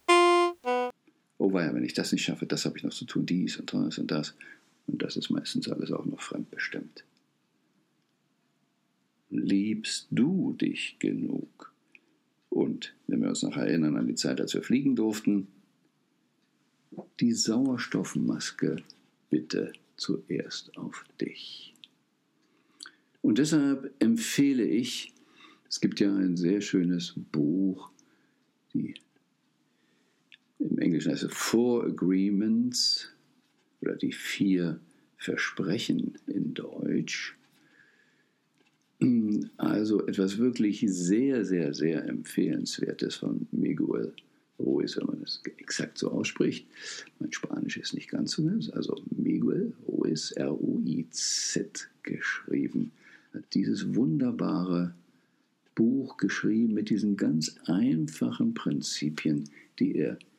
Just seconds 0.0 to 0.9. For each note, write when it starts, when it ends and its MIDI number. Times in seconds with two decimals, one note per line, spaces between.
0.09 0.47 65
0.66 0.86 59